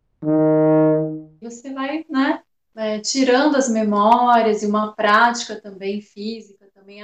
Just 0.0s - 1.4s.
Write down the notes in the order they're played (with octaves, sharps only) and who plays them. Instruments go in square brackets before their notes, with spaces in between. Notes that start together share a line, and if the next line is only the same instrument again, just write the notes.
[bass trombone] D#3